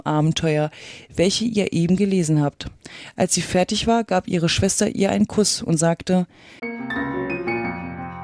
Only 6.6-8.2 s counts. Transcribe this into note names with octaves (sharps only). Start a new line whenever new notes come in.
A#3 C#7
C3
A6
C#2 A#6
F#3
F3 D#7
A#2 C#7
F2 C#7
C3
C4